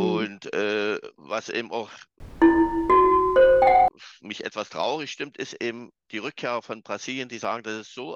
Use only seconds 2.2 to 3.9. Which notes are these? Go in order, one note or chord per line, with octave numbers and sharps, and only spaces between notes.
E4
F#4
C5
G5
F#5